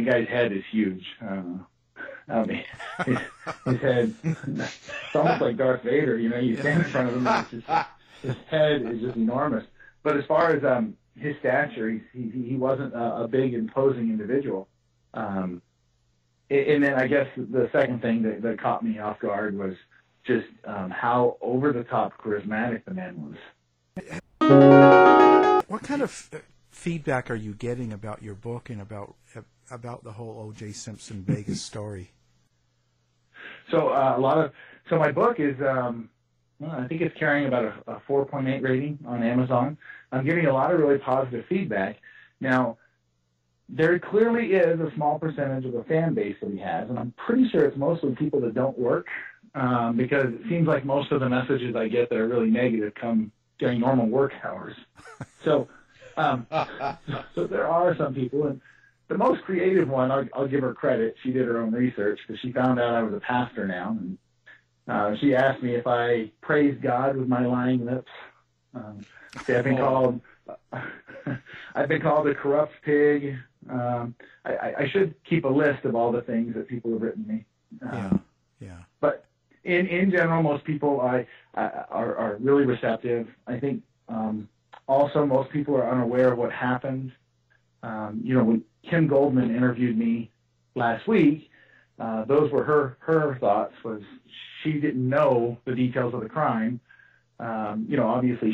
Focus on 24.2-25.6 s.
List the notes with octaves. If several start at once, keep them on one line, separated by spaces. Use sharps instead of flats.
D#4
C#3 C#4 F#4
C#4 F#4
F#4 A#4
G#4 C#5
F#4 A#4
D#4 G#4
D#4 G#4
F#4
G#4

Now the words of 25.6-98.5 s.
What kind of uh, feedback are you getting about your book and about about the whole O.J. Simpson Vegas story? So uh, a lot of so my book is um, well, I think it's carrying about a, a 4.8 rating on Amazon. I'm getting a lot of really positive feedback. Now, there clearly is a small percentage of the fan base that he has, and I'm pretty sure it's mostly people that don't work, um, because it seems like most of the messages I get that are really negative come during normal work hours. So, um, so there are some people, and the most creative one, I'll, I'll give her credit. She did her own research because she found out I was a pastor now, and uh, she asked me if I praised God with my lying lips. Um, see, I've been called I've been called a corrupt pig. Um, I, I should keep a list of all the things that people have written me. Um, yeah, yeah. But in in general, most people I, I are are really receptive. I think um, also most people are unaware of what happened. Um, you know, when Kim Goldman interviewed me last week, uh, those were her her thoughts. Was she didn't know the details of the crime. Um, you know, obviously